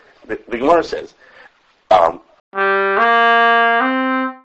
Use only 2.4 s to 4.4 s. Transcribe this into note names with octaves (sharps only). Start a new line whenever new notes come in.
G3
A#3
C4